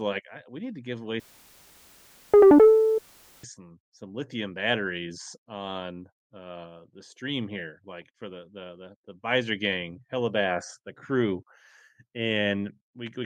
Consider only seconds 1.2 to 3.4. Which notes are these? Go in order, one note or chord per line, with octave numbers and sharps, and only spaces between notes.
G#4
G4
D4
A4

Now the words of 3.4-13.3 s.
some some lithium batteries on uh, the stream here, like for the the the, the Visor Gang, Hellabass, the crew." And we we